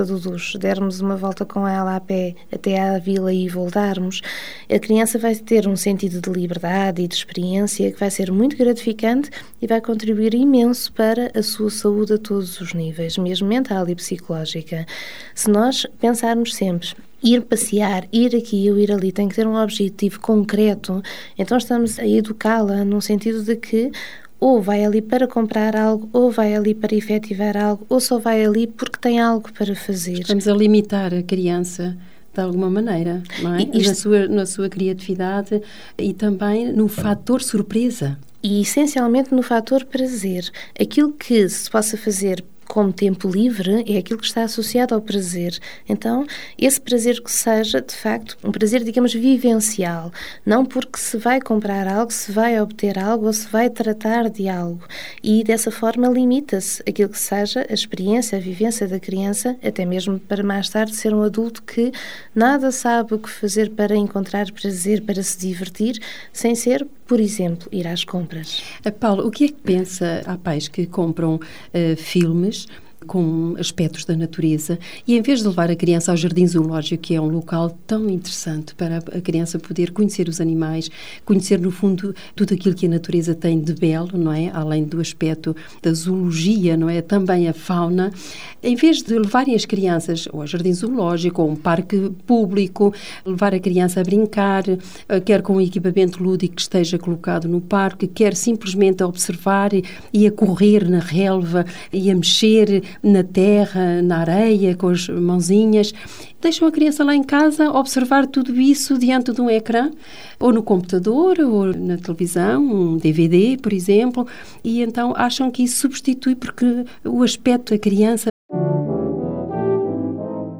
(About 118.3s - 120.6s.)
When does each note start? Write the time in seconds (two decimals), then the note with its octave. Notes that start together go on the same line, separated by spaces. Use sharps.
118.51 D3 F3 A3 D4 F#4
118.83 D2 C#3 E3 G3
119.17 E2 B2 F#3 B3 E4
119.50 A#2 F3 A3 D4 G4
119.82 G#2 E3 G#3 C4
120.15 G#2 E3 A3 C4 D#4